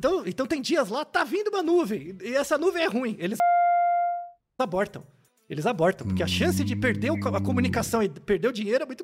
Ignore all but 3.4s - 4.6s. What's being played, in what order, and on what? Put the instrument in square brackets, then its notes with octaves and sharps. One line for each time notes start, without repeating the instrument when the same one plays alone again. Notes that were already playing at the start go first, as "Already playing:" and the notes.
Already playing: [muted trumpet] F5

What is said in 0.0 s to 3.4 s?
Então, então tem dias lá, tá vindo uma nuvem, e essa nuvem é ruim, eles